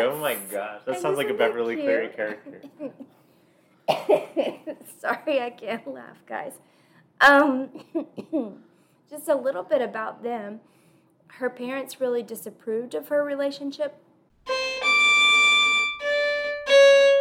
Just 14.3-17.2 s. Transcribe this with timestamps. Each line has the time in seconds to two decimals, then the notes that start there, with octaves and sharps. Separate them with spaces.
14.48 C5
14.83 D6
16.01 D5
16.67 C#5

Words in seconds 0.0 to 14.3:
Oh my gosh. That And sounds like a Beverly? Cleary character. Sorry, I can't laugh, guys. Um, just a little bit about them. Her parents really disapproved of her relationship